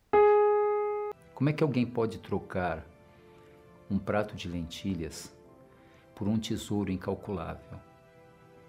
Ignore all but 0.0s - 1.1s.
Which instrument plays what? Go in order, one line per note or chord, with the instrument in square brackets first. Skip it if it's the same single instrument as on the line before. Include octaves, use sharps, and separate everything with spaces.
[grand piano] G#4